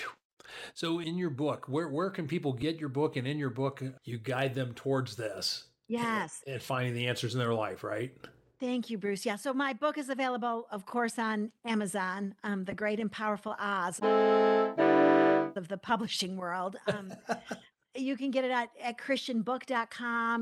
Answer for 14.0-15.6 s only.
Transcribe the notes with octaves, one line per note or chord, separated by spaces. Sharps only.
G#3 C4 E4 A4
D3 G3 B3 D4 E4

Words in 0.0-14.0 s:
So in your book, where where can people get your book and in your book you guide them towards this? Yes. And, and finding the answers in their life, right? Thank you, Bruce. Yeah. So my book is available, of course, on Amazon, um, The Great and Powerful Oz